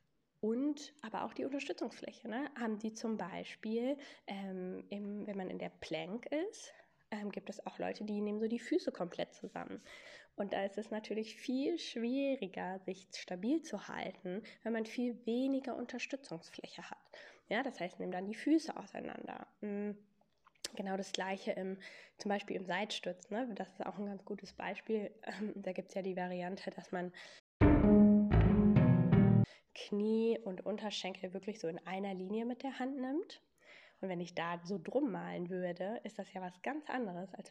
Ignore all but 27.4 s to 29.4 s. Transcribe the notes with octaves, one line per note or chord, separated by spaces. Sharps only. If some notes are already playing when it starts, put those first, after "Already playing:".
D1 B1 D4
G#3
G#1 D2
F#3 G#3
B2 D#3 F3 F#3
A#2 D#3 G3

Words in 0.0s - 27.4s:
Und aber auch die Unterstützungsfläche. Ne? Haben die zum Beispiel, ähm, im, wenn man in der Plank ist, ähm, gibt es auch Leute, die nehmen so die Füße komplett zusammen. Und da ist es natürlich viel schwieriger, sich stabil zu halten, wenn man viel weniger Unterstützungsfläche hat. Ja, das heißt, nimm dann die Füße auseinander. Mhm. Genau das gleiche im, zum Beispiel im Seitstütz. Ne? Das ist auch ein ganz gutes Beispiel. Ähm, da gibt es ja die Variante, dass man